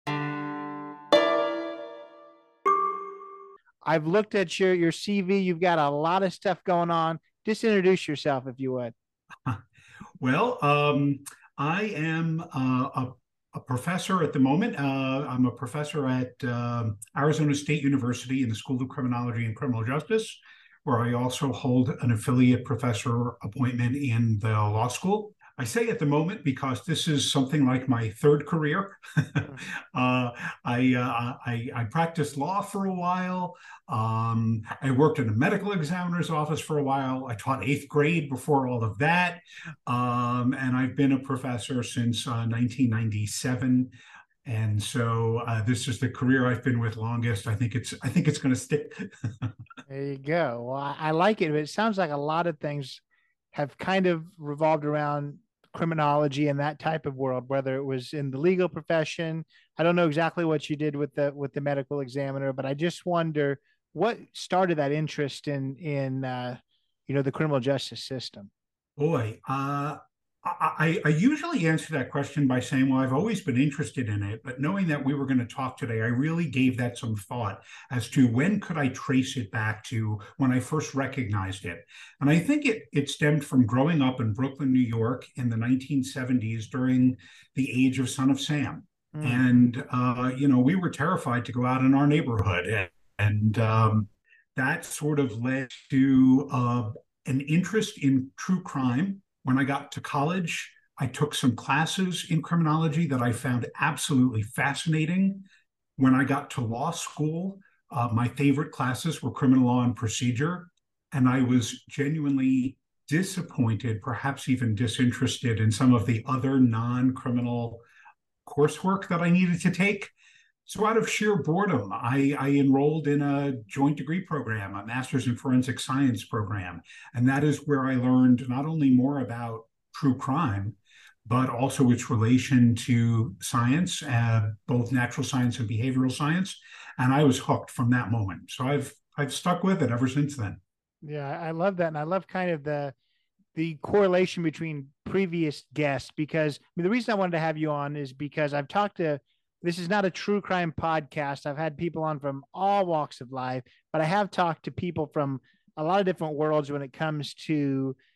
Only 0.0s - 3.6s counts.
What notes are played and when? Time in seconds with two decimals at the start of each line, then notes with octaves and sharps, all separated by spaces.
0.07 D3 G3
1.12 E4 A#4 D5
2.66 G4 D6